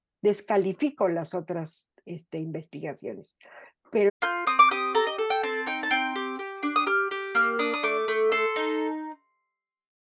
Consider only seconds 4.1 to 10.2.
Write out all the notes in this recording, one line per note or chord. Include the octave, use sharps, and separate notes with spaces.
F4 G6
C4 D#6
D6
G4 D#6
A4 A#5
D#5
A4
G5
C4 A5
D#4 G5
A5
C4 G5
G4
G4
D4
D#6
G4 F6
G4
A#3 F6
D4 D#6
D#6
A3 D6
A3
A4 C6
D#4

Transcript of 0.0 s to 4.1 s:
descalifico las otras este, investigaciones, pero